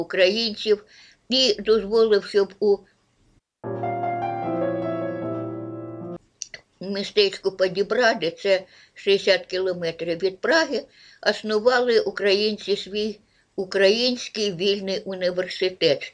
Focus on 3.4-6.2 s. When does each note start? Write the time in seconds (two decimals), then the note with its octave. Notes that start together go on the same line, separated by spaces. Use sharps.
3.64 A#2 G3 C#4
3.83 F5
4.03 F5
4.22 G5
4.42 A#2 F3 C4 E4 E5
4.61 C#5
4.82 E5
5.01 C#5
5.21 A#2 G3 C4 E4 E5
6.01 F3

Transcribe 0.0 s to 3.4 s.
українців і дозволив, щоб у